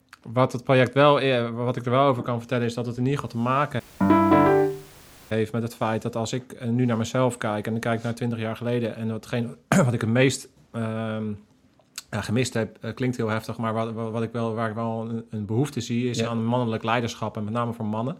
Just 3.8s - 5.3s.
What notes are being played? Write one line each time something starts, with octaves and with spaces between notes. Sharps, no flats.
G2
E4
D3 E4
G4